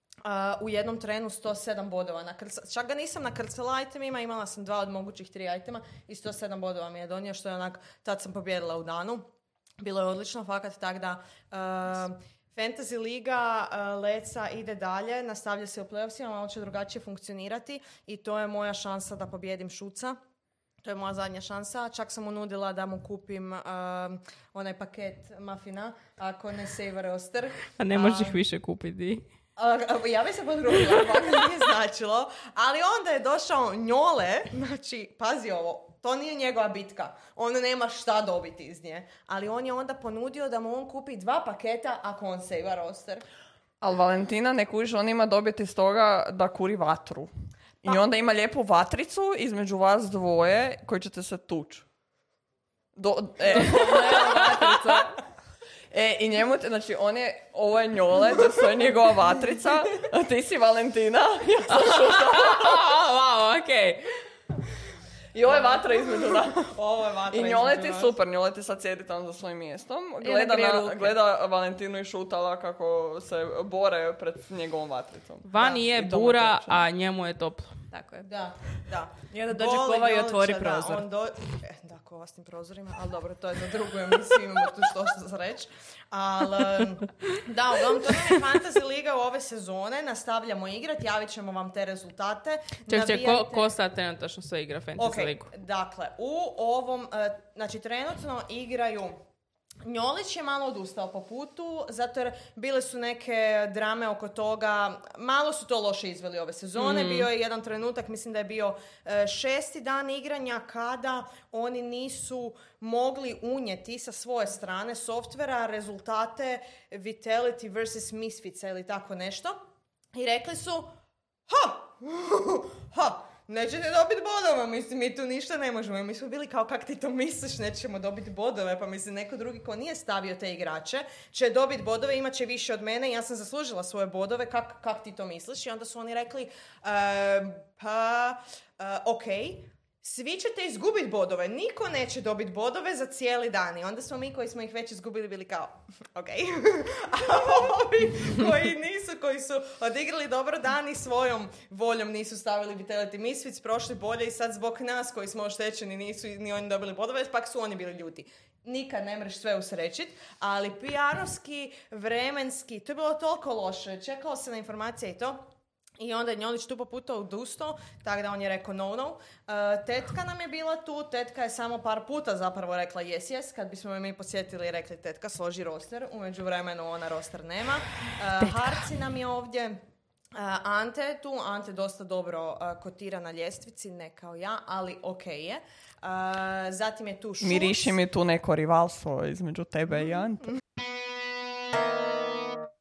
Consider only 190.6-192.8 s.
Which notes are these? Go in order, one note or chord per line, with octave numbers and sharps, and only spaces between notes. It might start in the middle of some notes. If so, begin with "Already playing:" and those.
B3
D#3 A#3 E5